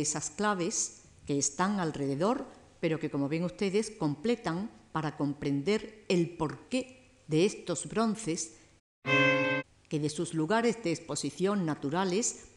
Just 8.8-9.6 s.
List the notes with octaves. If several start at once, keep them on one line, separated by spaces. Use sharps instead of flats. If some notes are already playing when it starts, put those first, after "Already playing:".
C#3 D4 C5